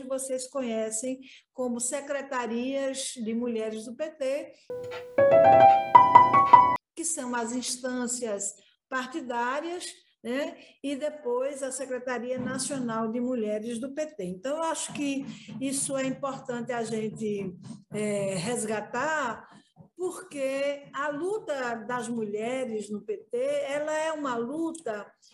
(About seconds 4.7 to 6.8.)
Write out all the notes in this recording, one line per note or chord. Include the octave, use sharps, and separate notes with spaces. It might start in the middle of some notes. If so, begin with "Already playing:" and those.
Already playing: B4
C#5
E5
G5
E5
G5
B5
B5
C#6
B5